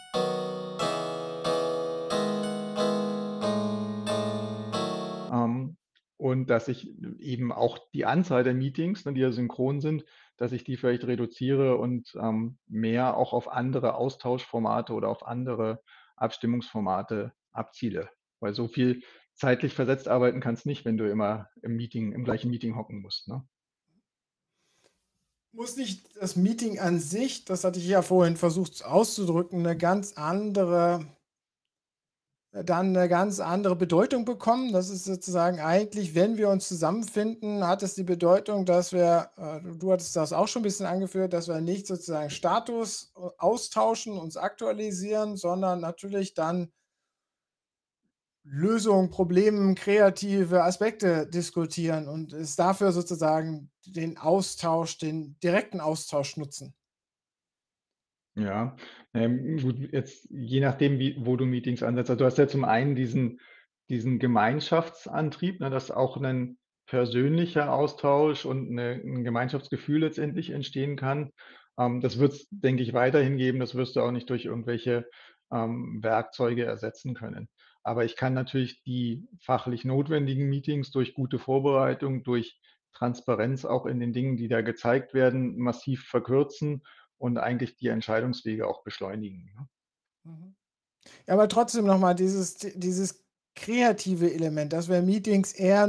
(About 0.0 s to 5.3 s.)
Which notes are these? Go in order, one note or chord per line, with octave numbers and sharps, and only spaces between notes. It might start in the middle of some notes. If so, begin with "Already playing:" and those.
Already playing: F#5
D#3 F#3 B3
C#3 E3 B3 D#4 E5
C#3 E3 B3 D#4
D#3 G#3 B3 E4 D#5
F#5
D#3 G#3 B3 E4
A2 G#3 D#4
A2 G#3 D#4 A5
D#3 F#3 A3 E4